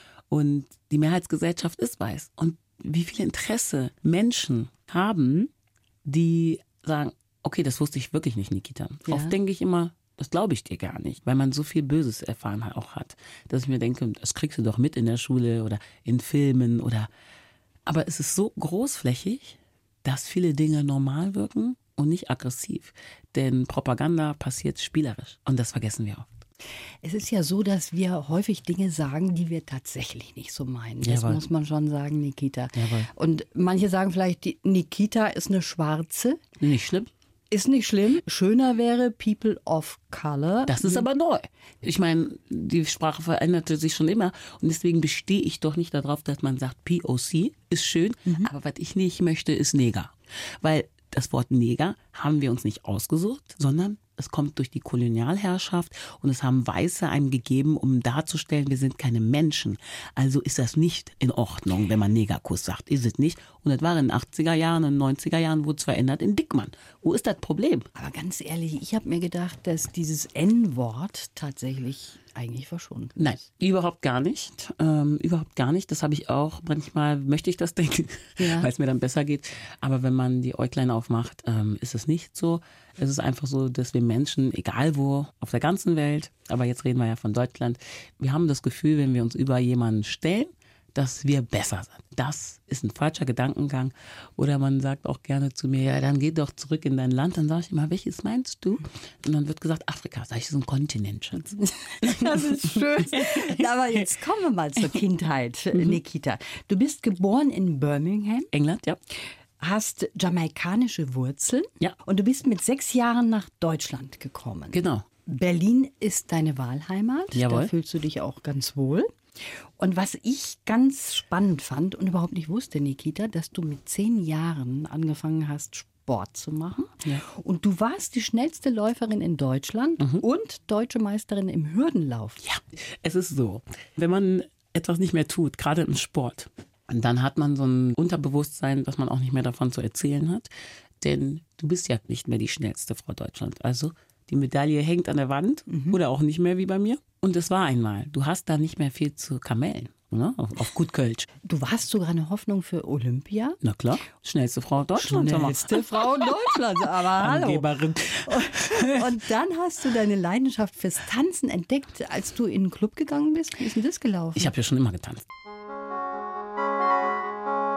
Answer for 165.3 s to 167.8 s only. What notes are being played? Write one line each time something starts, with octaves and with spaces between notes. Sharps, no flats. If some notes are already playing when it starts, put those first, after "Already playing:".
Already playing: C6
G#3
C#4
F#4
G#3
G#3
C#4 B5
F#4 C6
B5
G#3
G#3
C#4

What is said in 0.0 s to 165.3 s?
Und die Mehrheitsgesellschaft ist weiß. Und wie viel Interesse Menschen haben, die sagen, okay, das wusste ich wirklich nicht, Nikita. Ja. Oft denke ich immer, das glaube ich dir gar nicht, weil man so viel Böses erfahren auch hat, dass ich mir denke, das kriegst du doch mit in der Schule oder in Filmen oder aber es ist so großflächig, dass viele Dinge normal wirken und nicht aggressiv. Denn Propaganda passiert spielerisch und das vergessen wir oft. Es ist ja so, dass wir häufig Dinge sagen, die wir tatsächlich nicht so meinen. Das Jawohl. muss man schon sagen, Nikita. Jawohl. Und manche sagen vielleicht, Nikita ist eine Schwarze. Nicht schlimm. Ist nicht schlimm. Schöner wäre People of Color. Das ist aber neu. Ich meine, die Sprache veränderte sich schon immer und deswegen bestehe ich doch nicht darauf, dass man sagt, POC ist schön, mhm. aber was ich nicht möchte, ist Neger. Weil das Wort Neger haben wir uns nicht ausgesucht, sondern es kommt durch die Kolonialherrschaft und es haben Weiße einem gegeben, um darzustellen, wir sind keine Menschen. Also ist das nicht in Ordnung, wenn man Negerkuss sagt. Ist es nicht. Und das war in den 80er Jahren, in den 90er Jahren wurde es verändert in Dickmann. Wo ist das Problem? Aber ganz ehrlich, ich habe mir gedacht, dass dieses N-Wort tatsächlich eigentlich verschont. Nein, überhaupt gar nicht. Ähm, überhaupt gar nicht. Das habe ich auch. Manchmal möchte ich das denken, Ja. weil es mir dann besser geht. Aber wenn man die Äuglein aufmacht, ähm, ist es nicht so. Es ist einfach so, dass wir Menschen, egal wo, auf der ganzen Welt, aber jetzt reden wir ja von Deutschland, wir haben das Gefühl, wenn wir uns über jemanden stellen, dass wir besser sind. Das ist ein falscher Gedankengang. Oder man sagt auch gerne zu mir, ja, dann geh doch zurück in dein Land. Dann sage ich immer, welches meinst du? Und dann wird gesagt, Afrika. Sag ich, ist ein Kontinent, Schatz. Das ist schön. Aber jetzt kommen wir mal zur Kindheit, Mhm. Nikita. Du bist geboren in Birmingham, England, ja. hast jamaikanische Wurzeln Ja. und du bist mit sechs Jahren nach Deutschland gekommen. Genau. Berlin ist deine Wahlheimat. Jawohl. Da fühlst du dich auch ganz wohl. Und was ich ganz spannend fand und überhaupt nicht wusste, Nikita, dass du mit zehn Jahren angefangen hast, Sport zu machen. Ja. Und du warst die schnellste Läuferin in Deutschland und deutsche Meisterin im Hürdenlauf. Ja, es ist so, wenn man etwas nicht mehr tut, gerade im Sport, dann hat man so ein Unterbewusstsein, dass man auch nicht mehr davon zu erzählen hat. Denn du bist ja nicht mehr die schnellste Frau Deutschland. Also die Medaille hängt an der Wand oder auch nicht mehr wie bei mir. Und es war einmal. Du hast da nicht mehr viel zu kamellen. Ne? Auf, auf gut Kölsch. Du warst sogar eine Hoffnung für Olympia. Na klar, schnellste Frau Deutschlands. Schnellste Frau Deutschlands, aber hallo. Angeberin. Und dann hast du deine Leidenschaft fürs Tanzen entdeckt, als du in den Club gegangen bist. Wie ist denn das gelaufen? Ich habe ja schon immer getanzt.